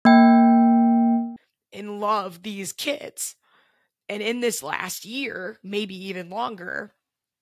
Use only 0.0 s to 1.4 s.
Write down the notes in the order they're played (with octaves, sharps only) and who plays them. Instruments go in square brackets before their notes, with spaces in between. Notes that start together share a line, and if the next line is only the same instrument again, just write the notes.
[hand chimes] A#3 G5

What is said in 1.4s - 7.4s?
and love these kids. And in this last year maybe even longer